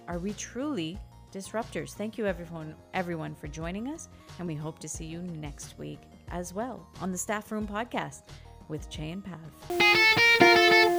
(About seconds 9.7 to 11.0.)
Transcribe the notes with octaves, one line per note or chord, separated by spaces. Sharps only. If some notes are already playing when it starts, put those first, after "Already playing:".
Already playing: F4
G#4
A4
A#4
F4 A#4
A4
A4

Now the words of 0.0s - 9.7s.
Are we truly disruptors? Thank you everyone everyone for joining us and we hope to see you next week as well on the Staffroom podcast with Chey and Pav.